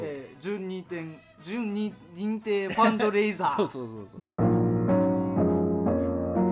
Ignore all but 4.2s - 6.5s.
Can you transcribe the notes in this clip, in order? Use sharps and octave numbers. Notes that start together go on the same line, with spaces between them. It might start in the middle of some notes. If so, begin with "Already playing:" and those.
A#1 G#2 F#3 A#3 F4
G#2 F#3 C#4
F#2 F3 G#3 D#4
F2 F3 A#3 C#4
F#3 A#3 F4